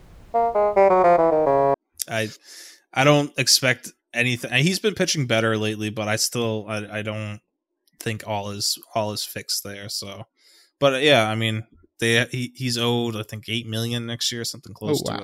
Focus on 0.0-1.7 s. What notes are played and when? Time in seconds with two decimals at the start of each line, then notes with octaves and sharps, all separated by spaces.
0.34 A#3
0.55 G#3
0.76 G3
0.90 F#3
1.04 F3
1.18 E3
1.32 D#3
1.46 C#3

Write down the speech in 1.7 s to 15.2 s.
I I don't expect anything. He's been pitching better lately, but I still I, I don't think all is all is fixed there. So, but yeah, I mean, they he, he's owed I think eight million next year, something oh, close Oh, to